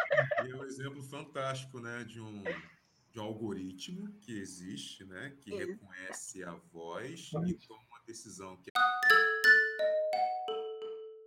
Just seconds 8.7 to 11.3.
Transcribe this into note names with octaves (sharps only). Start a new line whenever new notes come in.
F#5 D#6 F#6
A6
A4 E6 G#6
A4 F#6 A6
D#5
F#5
A4
A4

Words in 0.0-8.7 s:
é um exemplo fantástico, né, de um de um algoritmo que existe, né, que reconhece a voz e toma uma decisão que